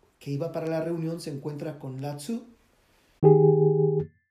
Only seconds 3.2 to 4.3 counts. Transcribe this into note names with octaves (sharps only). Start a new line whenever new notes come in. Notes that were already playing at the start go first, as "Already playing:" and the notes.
D#3 G4 G#4